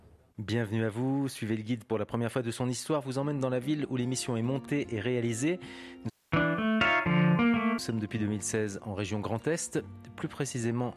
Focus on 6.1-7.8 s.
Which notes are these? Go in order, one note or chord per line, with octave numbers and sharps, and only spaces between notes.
E3 D4
A3
D#4 F4 C#5 E5 F5
D3 F3
A#3
A3 A#3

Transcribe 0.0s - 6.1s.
Bienvenue à vous, suivez le guide pour la première fois de son histoire, vous emmène dans la ville où l'émission est montée et réalisée. Nous